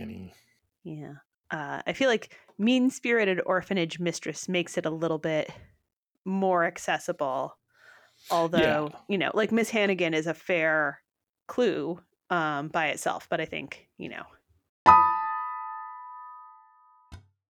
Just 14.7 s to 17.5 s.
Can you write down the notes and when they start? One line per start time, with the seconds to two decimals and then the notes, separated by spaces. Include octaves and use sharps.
14.86 A5 B5 D#6